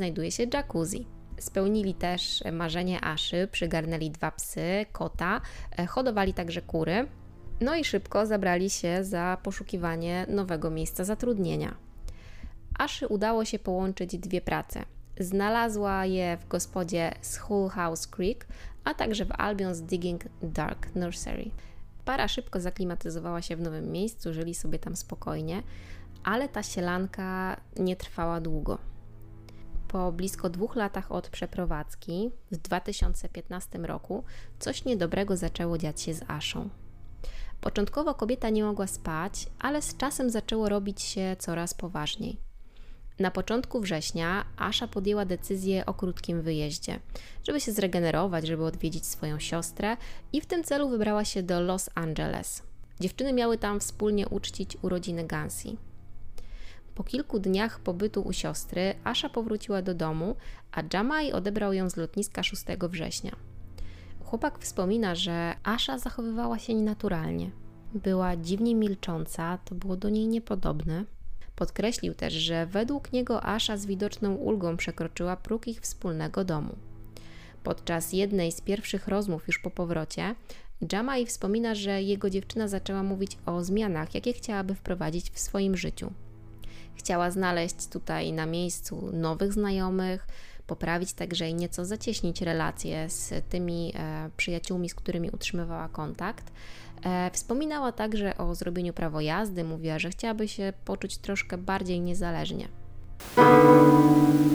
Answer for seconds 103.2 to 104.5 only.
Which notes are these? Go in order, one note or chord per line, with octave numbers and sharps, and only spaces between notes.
D3 D#3 B3 B4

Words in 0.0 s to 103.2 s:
znajduje się jacuzzi. Spełnili też marzenie Aszy, przygarnęli dwa psy, kota, e, hodowali także kury. No i szybko zabrali się za poszukiwanie nowego miejsca zatrudnienia. Aszy udało się połączyć dwie prace. Znalazła je w gospodzie School House Creek, a także w Albion's Digging Dark Nursery. Para szybko zaklimatyzowała się w nowym miejscu, żyli sobie tam spokojnie, ale ta sielanka nie trwała długo. Po blisko dwóch latach od przeprowadzki, w 2015 roku, coś niedobrego zaczęło dziać się z Aszą. Początkowo kobieta nie mogła spać, ale z czasem zaczęło robić się coraz poważniej. Na początku września Asha podjęła decyzję o krótkim wyjeździe, żeby się zregenerować, żeby odwiedzić swoją siostrę i w tym celu wybrała się do Los Angeles. Dziewczyny miały tam wspólnie uczcić urodziny Gansi. Po kilku dniach pobytu u siostry, Asha powróciła do domu, a Jamai odebrał ją z lotniska 6 września. Chłopak wspomina, że Asha zachowywała się nienaturalnie. Była dziwnie milcząca, to było do niej niepodobne. Podkreślił też, że według niego Asha z widoczną ulgą przekroczyła próg ich wspólnego domu. Podczas jednej z pierwszych rozmów już po powrocie, Jamai wspomina, że jego dziewczyna zaczęła mówić o zmianach, jakie chciałaby wprowadzić w swoim życiu. Chciała znaleźć tutaj na miejscu nowych znajomych, poprawić także i nieco zacieśnić relacje z tymi e, przyjaciółmi, z którymi utrzymywała kontakt. E, wspominała także o zrobieniu prawo jazdy, mówiła, że chciałaby się poczuć troszkę bardziej niezależnie.